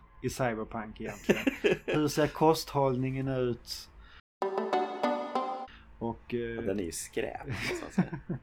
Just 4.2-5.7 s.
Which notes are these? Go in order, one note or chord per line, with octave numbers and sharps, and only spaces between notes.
G3
A3
D4 F#4
B3 D4
C4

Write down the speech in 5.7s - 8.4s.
Och... eh, den är ju skräp.